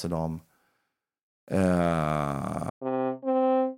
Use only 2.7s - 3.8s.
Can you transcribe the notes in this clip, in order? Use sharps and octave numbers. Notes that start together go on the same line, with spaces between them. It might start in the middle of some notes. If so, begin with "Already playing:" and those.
C3
C4